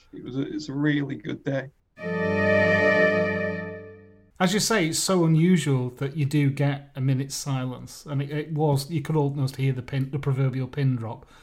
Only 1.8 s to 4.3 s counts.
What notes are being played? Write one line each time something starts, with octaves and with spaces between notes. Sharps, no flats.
G2 F3 A4 D5 D#5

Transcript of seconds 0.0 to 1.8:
It was a, it's a really good day.